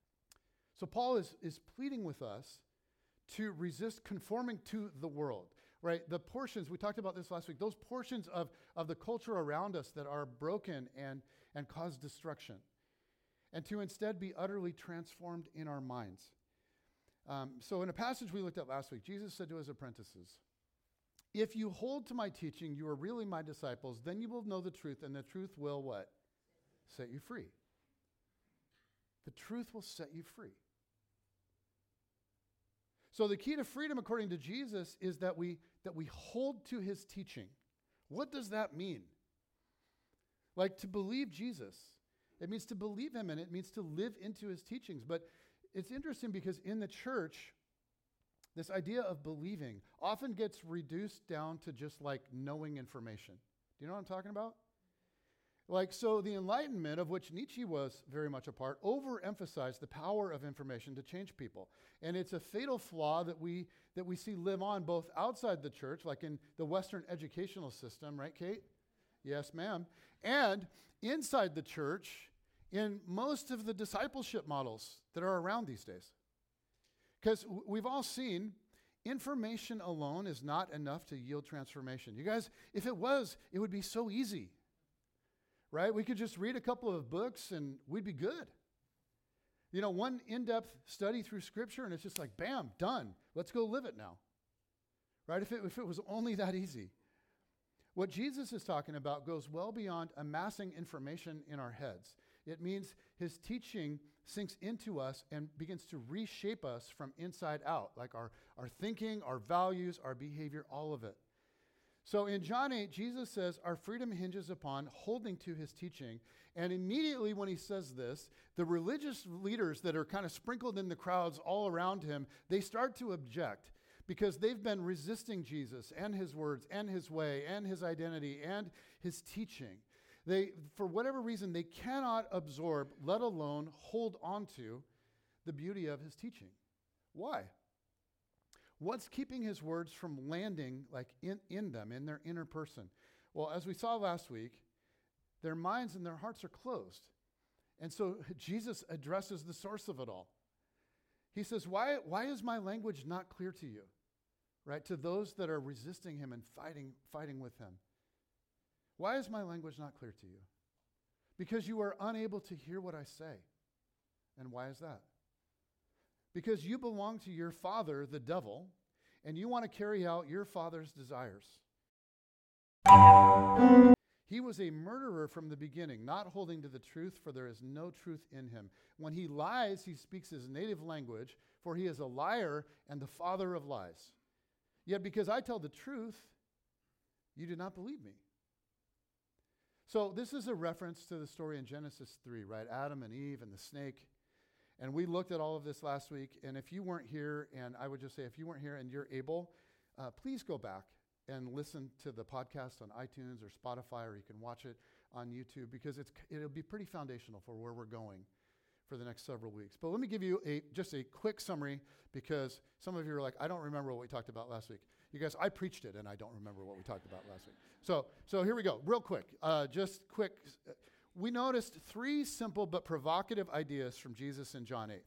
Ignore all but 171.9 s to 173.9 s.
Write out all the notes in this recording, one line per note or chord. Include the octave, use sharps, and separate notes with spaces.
G2 G5 B5
B3 C4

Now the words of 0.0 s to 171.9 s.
So Paul is, is pleading with us to resist conforming to the world, right? The portions, we talked about this last week, those portions of, of the culture around us that are broken and, and cause destruction, and to instead be utterly transformed in our minds. Um, so, in a passage we looked at last week, Jesus said to his apprentices, if you hold to my teaching, you are really my disciples, then you will know the truth, and the truth will what? Set you free. The truth will set you free. So the key to freedom according to Jesus is that we that we hold to his teaching. What does that mean? Like to believe Jesus. It means to believe him and it means to live into his teachings. But it's interesting because in the church this idea of believing often gets reduced down to just like knowing information. Do you know what I'm talking about? Like, so the Enlightenment, of which Nietzsche was very much a part, overemphasized the power of information to change people. And it's a fatal flaw that we, that we see live on both outside the church, like in the Western educational system, right, Kate? Yes, ma'am. And inside the church, in most of the discipleship models that are around these days. Because we've all seen information alone is not enough to yield transformation. You guys, if it was, it would be so easy, right? We could just read a couple of books and we'd be good. You know, one in depth study through Scripture, and it's just like, bam, done. Let's go live it now. Right? If it, if it was only that easy. What Jesus is talking about goes well beyond amassing information in our heads. It means his teaching sinks into us and begins to reshape us from inside out, like our, our thinking, our values, our behavior, all of it. So in John 8, Jesus says our freedom hinges upon holding to his teaching. And immediately when he says this, the religious leaders that are kind of sprinkled in the crowds all around him, they start to object because they've been resisting Jesus and his words and his way and his identity and his teaching. They, for whatever reason, they cannot absorb, let alone hold onto, the beauty of his teaching. Why? What's keeping his words from landing like in, in them, in their inner person? Well, as we saw last week, their minds and their hearts are closed. And so Jesus addresses the source of it all. He says, Why, why is my language not clear to you? Right? To those that are resisting him and fighting, fighting with him. Why is my language not clear to you? Because you are unable to hear what I say. And why is that? Because you belong to your father, the devil, and you want to carry out your father's desires.